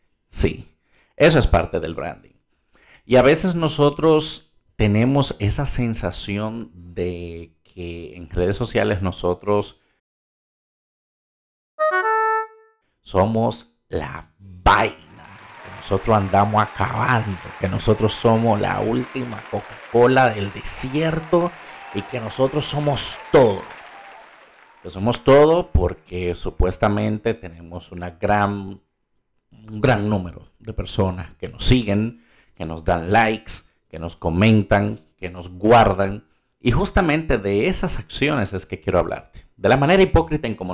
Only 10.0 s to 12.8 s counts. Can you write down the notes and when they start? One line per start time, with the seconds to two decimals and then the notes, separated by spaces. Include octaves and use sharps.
11.80 D#5
11.91 F#4
12.03 A4